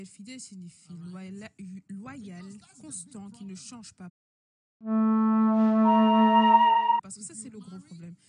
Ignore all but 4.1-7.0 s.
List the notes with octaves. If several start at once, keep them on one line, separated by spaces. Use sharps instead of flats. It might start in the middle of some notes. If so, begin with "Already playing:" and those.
A3
A#5